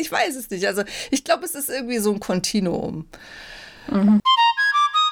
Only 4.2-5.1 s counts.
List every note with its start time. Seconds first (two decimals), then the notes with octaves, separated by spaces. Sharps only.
4.25 C6
4.37 A#5
4.57 G#6
4.73 D6
4.94 D#6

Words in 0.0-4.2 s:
Ich weiß es nicht. Also ich glaube, es ist irgendwie so ein Kontinuum. Mhm.